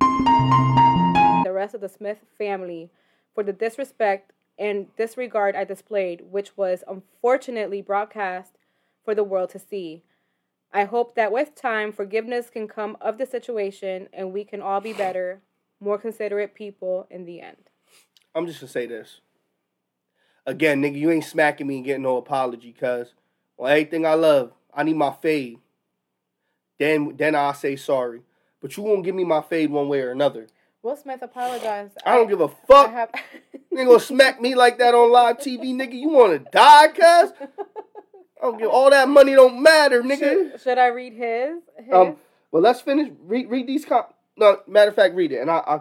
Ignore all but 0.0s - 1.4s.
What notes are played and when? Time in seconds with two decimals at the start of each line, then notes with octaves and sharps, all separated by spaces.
0.01 C4 C6
0.19 C4
0.26 A#5
0.39 C3
0.51 C6
0.58 C4
0.76 C4 A#5
0.96 F3
1.15 C4 G#5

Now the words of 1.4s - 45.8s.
the rest of the Smith family for the disrespect and disregard I displayed, which was unfortunately broadcast for the world to see. I hope that with time, forgiveness can come of the situation and we can all be better, more considerate people in the end. I'm just gonna say this. Again, nigga, you ain't smacking me and getting no apology, cuz on everything I love, I need my fade. Then then I'll say sorry. But you won't give me my fade one way or another. Will Smith apologized. I don't give a fuck. have. You ain't gonna smack me like that on live TV, nigga. You wanna die, cuz? I don't give all that money don't matter, nigga. should, should I read his? his? Um, well, let's finish. Read read these com. No, matter of fact, read it, and I, I'll